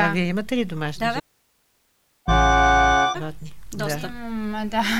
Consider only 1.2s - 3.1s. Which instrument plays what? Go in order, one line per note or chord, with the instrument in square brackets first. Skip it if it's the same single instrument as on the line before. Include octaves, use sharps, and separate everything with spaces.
[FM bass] A1 [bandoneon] C#3 F4 G6 [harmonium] F#5 [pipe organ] D6